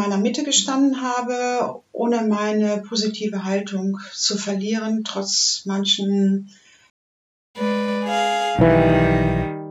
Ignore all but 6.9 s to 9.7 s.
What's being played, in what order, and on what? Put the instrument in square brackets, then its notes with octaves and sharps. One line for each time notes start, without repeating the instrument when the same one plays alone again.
[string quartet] G#3 B4 D5
G#4 F5
[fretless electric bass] B1 E3 [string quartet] D#3 G3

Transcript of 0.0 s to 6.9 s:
meiner Mitte gestanden habe, ohne meine positive Haltung zu verlieren, trotz manchen